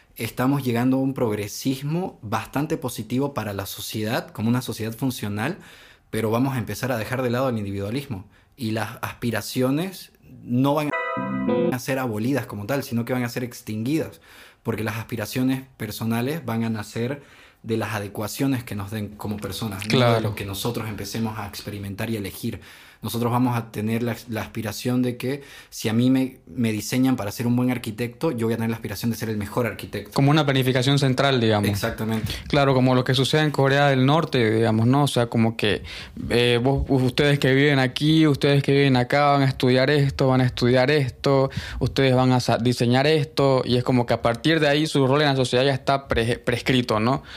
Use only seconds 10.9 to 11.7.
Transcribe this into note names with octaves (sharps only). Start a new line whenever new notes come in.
B4 C5 E5 B5 D#6
C2
A2 F3 B3